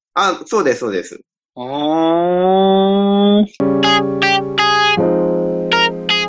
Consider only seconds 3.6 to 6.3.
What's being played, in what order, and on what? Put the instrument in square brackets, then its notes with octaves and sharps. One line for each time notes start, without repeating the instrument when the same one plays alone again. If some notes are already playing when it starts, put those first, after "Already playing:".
Already playing: [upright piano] C#3 G3 C#4
[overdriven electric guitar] G#4
G4
G#4
[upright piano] F3 G#3 C4 D#4
[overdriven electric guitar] A#4
G#4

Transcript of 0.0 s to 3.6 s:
あ、そうです、そうです。あー。